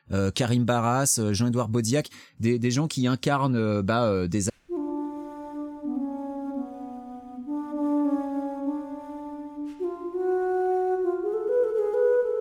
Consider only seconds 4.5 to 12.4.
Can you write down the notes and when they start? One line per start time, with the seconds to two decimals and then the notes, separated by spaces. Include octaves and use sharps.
4.69 F4
4.77 D4
5.86 B3
5.96 C#4
6.55 B3
7.46 D4
7.75 D4
8.05 C#4
8.65 D4
9.80 F#4
9.84 F4
10.14 F#4
11.03 F4
11.23 G#4
11.33 A4
11.49 B4
11.64 A4
11.74 A4
11.78 G#4
11.94 B4
12.23 A4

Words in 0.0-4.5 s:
euh, Karim Barras, euh, Jean-Édouard Baudiac, des, des gens qui incarnent euh, bah, euh, des